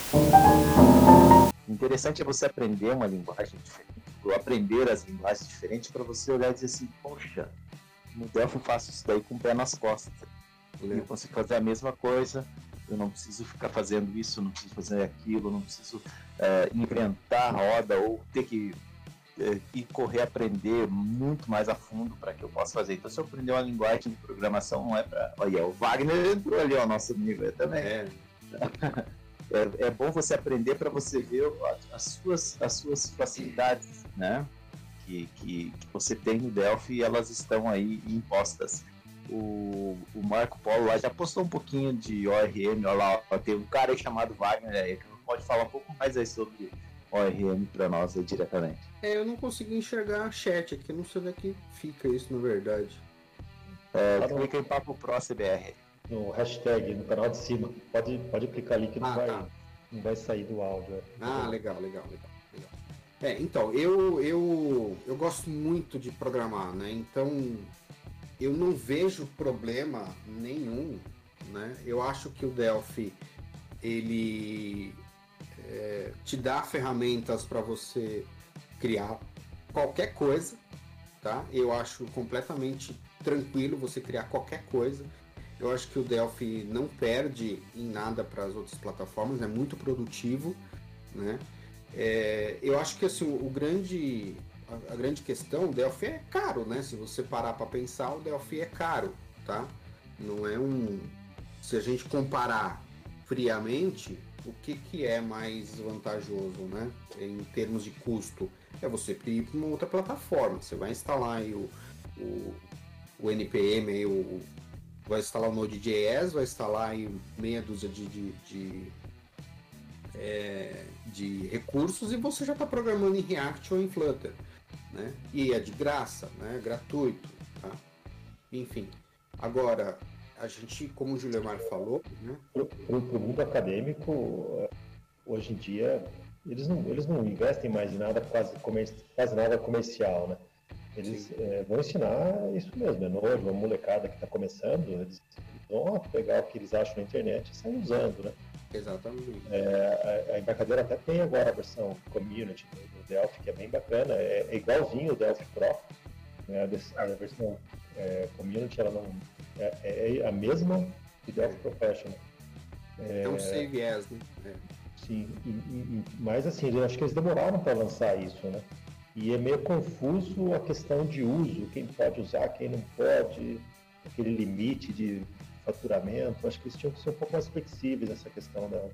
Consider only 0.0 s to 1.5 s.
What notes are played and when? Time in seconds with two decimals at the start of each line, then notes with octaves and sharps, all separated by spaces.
0.13 F1 D#2 D3
0.33 G5
0.44 F1 D#2 D3 G#5
0.76 E1 E2 C3 F3
1.07 E1 E2 C3 F3 A5
1.31 A#5